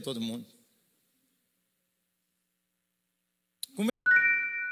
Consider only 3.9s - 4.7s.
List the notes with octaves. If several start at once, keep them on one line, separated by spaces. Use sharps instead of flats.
F#6
A#6
D7